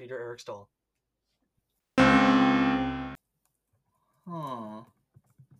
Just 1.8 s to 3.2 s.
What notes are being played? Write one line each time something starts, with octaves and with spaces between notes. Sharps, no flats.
C#2 C4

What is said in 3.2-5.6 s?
Huh.